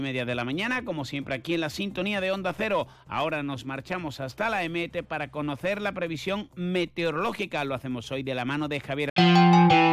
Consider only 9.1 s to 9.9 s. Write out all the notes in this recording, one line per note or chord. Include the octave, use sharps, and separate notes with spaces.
F3 F#5
G5
G#5
E3 G5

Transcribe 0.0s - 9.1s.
y media de la mañana, como siempre aquí en la sintonía de Onda Cero. Ahora nos marchamos hasta la EMET para conocer la previsión meteorológica. Lo hacemos hoy de la mano de Javier